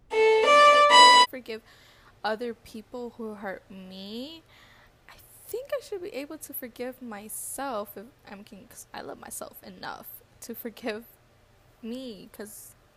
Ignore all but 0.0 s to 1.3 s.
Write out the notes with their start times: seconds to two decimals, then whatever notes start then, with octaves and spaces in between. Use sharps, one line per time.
0.11 A4
0.46 D5
0.91 B5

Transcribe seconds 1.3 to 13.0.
forgive other people who hurt me, I think I should be able to forgive myself if I'm cuz I love myself enough to forgive me cuz